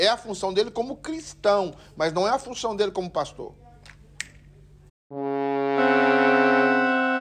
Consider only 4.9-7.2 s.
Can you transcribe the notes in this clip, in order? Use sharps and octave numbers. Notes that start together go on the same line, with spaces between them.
C#3
C4 E5 F#5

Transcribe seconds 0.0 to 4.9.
É a função dele como cristão, mas não é a função dele como pastor.